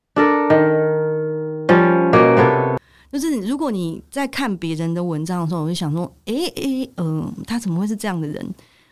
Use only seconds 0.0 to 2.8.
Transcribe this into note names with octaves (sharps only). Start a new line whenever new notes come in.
D4 A4 A#4
D#3
F3 G3 C#4
B2 A#3 C#5
C3 B3 A4 C#5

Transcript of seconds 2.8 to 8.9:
就是如果你在看别人的文章的时候，我就想说，诶诶，嗯、他怎么会是这样的人？